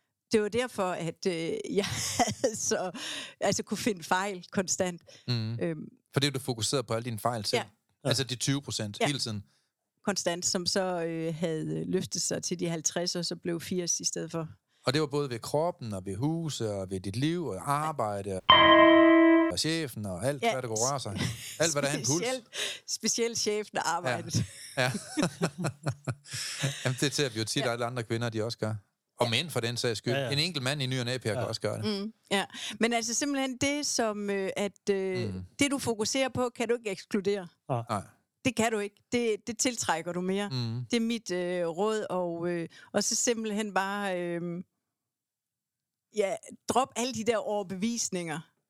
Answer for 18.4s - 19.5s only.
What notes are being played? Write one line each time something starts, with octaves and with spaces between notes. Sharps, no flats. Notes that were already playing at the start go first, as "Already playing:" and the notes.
E4 D#5 C6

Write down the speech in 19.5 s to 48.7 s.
og chefen, og alt, ja. Ja. hvad der kunne røre sig. Alt, hvad der er en puls. Specielt, specielt chefen der arbejdede. Ja. Ja. Jamen, det ser vi jo tit, at alle andre kvinder, de også gør. Og mænd for den sags skyld. Ja, Ja, ja. ja. En enkelt mand i ny og næ, ja. kan også gøre det. Mm. ja. Men altså simpelthen det, som øh, at øh, mm. det du fokuserer på, kan du ikke ekskludere. Nej. Det kan du ikke. Det, det tiltrækker du mere. Mm. Det er mit øh, råd, og, øh, og så simpelthen bare øh, ja, drop alle de der overbevisninger.